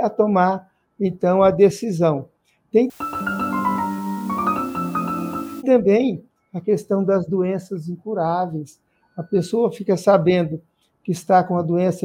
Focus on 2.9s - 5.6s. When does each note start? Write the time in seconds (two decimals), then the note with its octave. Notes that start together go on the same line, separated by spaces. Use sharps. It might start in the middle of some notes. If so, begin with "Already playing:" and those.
3.00 D4 E6
3.13 E6
3.21 G3
3.27 F6
3.39 B3 E6
3.53 C6
3.59 G3
3.65 B5
3.78 D4 A#5
3.98 G3
4.17 A#3
4.30 C#6
4.37 F4 D6
4.47 D#6
4.56 C4 E6
4.75 F3 E6
4.95 A3 D#6
5.08 E6
5.14 E4
5.33 C#4 E6